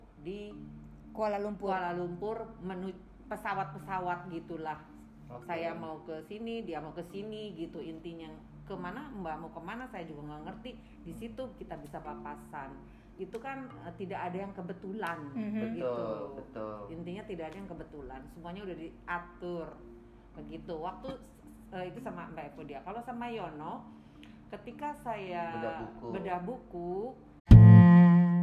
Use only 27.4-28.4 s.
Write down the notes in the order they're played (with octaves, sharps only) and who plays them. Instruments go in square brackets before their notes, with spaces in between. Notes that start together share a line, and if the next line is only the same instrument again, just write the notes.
[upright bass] A2 [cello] F3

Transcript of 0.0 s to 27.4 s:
di Kuala Lumpur. Kuala Lumpur menu pesawat-pesawat gitulah Oke. saya mau ke sini dia mau ke sini gitu intinya ke mana mbak mau ke mana saya juga nggak ngerti di situ kita bisa papasan itu kan eh, tidak ada yang kebetulan Mhm. begitu Betul, betul. intinya tidak ada yang kebetulan semuanya udah diatur begitu waktu eh, itu sama mbak Eko dia kalau sama Yono ketika saya Bedah buku. bedah buku